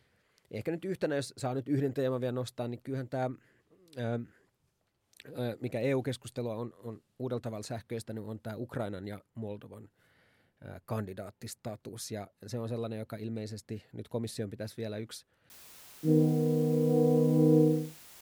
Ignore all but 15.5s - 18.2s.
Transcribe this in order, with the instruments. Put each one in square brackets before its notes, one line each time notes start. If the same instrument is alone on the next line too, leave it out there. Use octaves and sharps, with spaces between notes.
[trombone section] D#3 B3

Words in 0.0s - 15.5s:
ehkä nyt yhtenä, jos saa nyt yhden teeman vielä nostaa, niin kyllähän tämä, ää, mikä EU-keskustelua on, on uudella tavalla sähköistänyt, on tämä Ukrainan ja Moldovan– kandidaattistatus. Ja se on sellainen, joka ilmeisesti nyt komission pitäisi vielä yksi